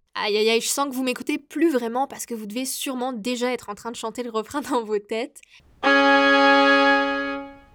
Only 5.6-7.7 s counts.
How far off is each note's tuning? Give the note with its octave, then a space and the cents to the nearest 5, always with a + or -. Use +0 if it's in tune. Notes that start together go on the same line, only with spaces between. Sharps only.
C#4 +0 G#4 +10